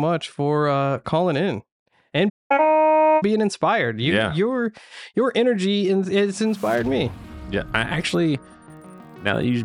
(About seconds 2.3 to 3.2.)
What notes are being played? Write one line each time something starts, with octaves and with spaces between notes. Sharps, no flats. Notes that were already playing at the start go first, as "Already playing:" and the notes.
C#4
D#4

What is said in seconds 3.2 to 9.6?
being inspired. You, Yeah. your your energy in, it's inspired me. Yeah. I actually now that you